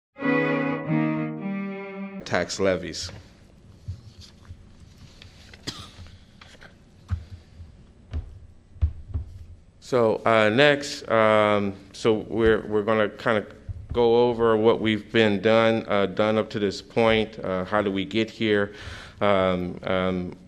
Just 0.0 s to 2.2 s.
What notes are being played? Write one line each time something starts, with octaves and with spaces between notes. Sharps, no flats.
D#3 B3 C#4 G#4 B4
D#3 A#3
G3